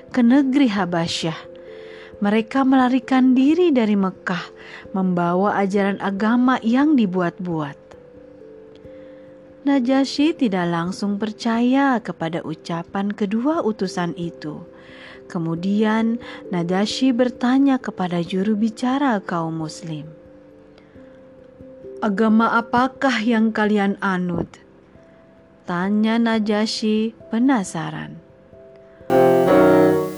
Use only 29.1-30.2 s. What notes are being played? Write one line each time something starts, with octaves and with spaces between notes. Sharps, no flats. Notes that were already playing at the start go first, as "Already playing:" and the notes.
Already playing: C3 F3
F#2 D#3 F#3 A#4